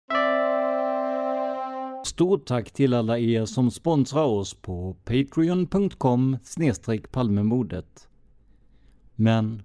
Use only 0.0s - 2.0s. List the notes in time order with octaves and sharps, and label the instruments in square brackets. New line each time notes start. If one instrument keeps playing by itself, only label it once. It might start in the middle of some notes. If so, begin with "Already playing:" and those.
[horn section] C4 [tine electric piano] D5 E5